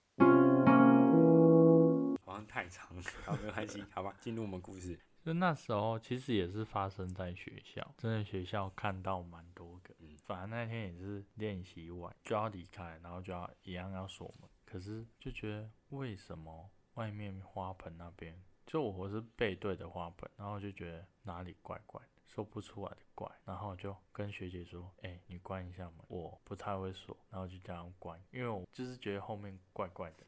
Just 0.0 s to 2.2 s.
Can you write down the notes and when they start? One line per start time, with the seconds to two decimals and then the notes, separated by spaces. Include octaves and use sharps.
0.20 C3 C#4 F4
0.66 A#3 C#4
1.12 E3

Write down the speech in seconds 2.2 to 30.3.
好像太长了，好，没关系，好吧，进入我们故事。就那时候，其实也是发生在学校，真的学校看到蛮多个。嗯，反正那天也是练习完就要离开，然后就要一样要锁门。可是就觉得为什么外面花盆那边，就我是背对着花盆，然后就觉得哪里怪怪的，说不出来的怪。然后就跟学姐说：“哎，你关一下门，我不太会锁。”然后就这样关，因为我就是觉得后面怪怪的。